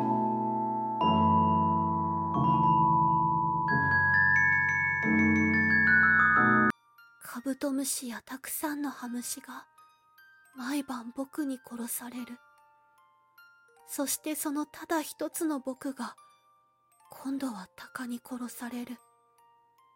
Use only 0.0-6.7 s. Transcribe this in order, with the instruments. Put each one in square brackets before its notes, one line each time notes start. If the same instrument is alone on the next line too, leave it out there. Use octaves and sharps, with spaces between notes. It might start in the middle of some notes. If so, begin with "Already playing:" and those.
Already playing: [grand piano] B2 A3 C#4 E4 [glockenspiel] A5
[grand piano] F#2 E3 A3 E4 [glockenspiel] B5
[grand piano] D#2 C#3 E3 A3 E4 [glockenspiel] C#6
[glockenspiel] B5
A5
B5
[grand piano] F#2 C#3 G#3 [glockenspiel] G#6
[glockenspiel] G#6
A6
C#7
C#7
C#7
[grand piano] F#2 D#3 A3 [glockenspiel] C#7
[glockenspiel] C#7
C#7
A6
G#6
F#6
E6
D#6
[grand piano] B2 A3 D#4 [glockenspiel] E6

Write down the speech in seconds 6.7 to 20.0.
カブトムシやたくさんのハムシが毎晩僕に殺される。そしてそのただ一つの僕が、今度は鷹に殺される。